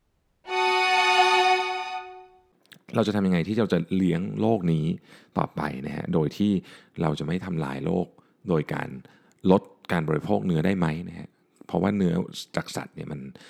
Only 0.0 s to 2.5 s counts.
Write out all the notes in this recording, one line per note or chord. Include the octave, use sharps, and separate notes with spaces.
F#4 F#5 A5 D#6